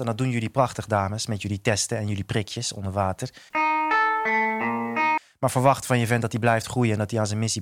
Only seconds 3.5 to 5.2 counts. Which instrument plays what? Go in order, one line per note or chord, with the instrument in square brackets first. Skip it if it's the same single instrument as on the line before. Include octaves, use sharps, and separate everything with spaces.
[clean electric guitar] D#4
A4
A3
A#2
D#4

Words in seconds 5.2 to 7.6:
Maar verwacht van je vent dat hij blijft groeien en dat hij aan zijn missie